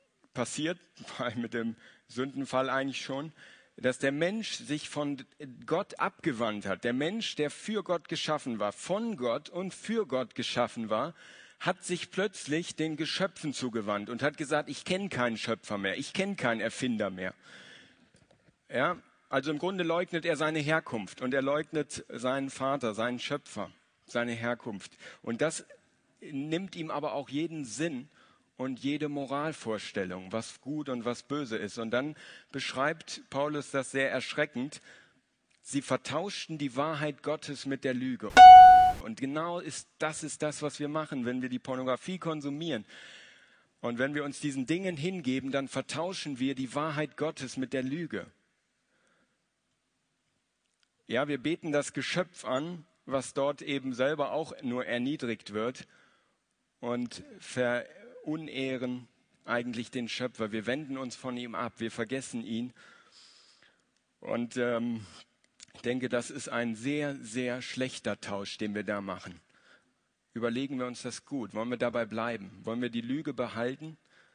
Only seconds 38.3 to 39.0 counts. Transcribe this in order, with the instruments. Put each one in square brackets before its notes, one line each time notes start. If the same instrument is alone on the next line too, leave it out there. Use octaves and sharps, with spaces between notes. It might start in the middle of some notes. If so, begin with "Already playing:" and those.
[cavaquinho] F#5